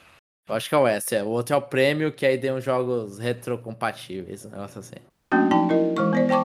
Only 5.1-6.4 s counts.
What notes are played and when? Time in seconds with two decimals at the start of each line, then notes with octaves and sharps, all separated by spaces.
5.32 F#3 A3 A#3 C#4 D4 F#4
5.51 F3 D#4 G5 A5
5.69 E4 A#4 D#5
5.97 E3 G#3 C#6
6.13 B3 C5 D5
6.29 C5 G5 A5 C#6 D6